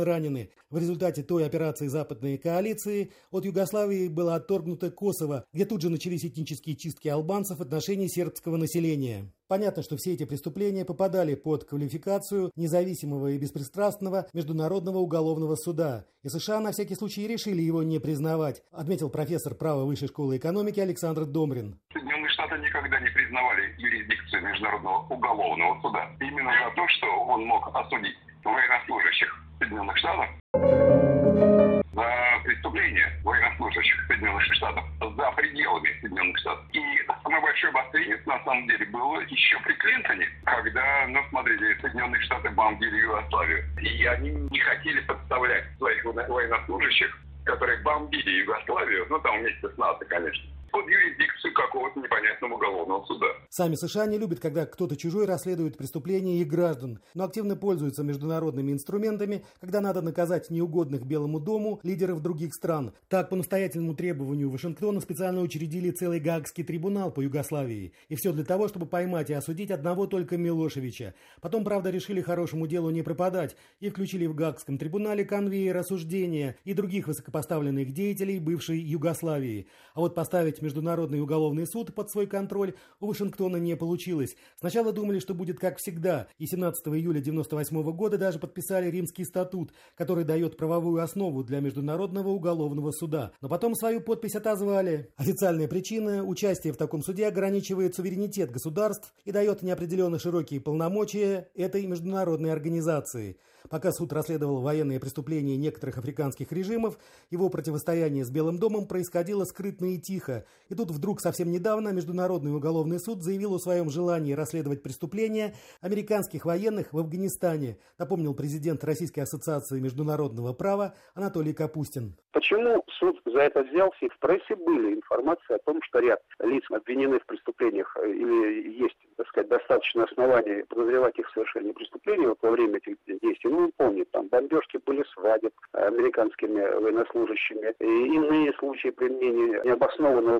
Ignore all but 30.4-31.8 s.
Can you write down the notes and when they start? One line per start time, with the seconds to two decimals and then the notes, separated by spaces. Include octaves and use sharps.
30.54 F1 C5
30.62 C#5
30.72 F1 C5
30.80 C#5
30.89 C#3 D5
31.06 F1
31.24 G#3 D5
31.41 G#3 D#5
31.59 D5